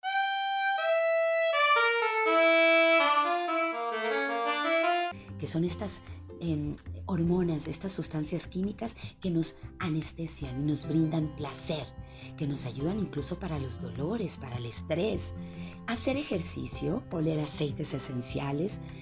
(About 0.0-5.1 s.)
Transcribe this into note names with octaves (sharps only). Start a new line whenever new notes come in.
G5
E5
D5
A#4
A4
E4
D4
F4
E4
A#3
A3
A#3
C#4
A#3
D4
E4
F4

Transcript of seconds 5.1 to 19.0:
que son estas em, hormonas, estas sustancias químicas que nos anestesian y nos brindan placer que nos ayudan incluso para los dolores, para el estrés. Hacer ejercicio, oler aceites esenciales,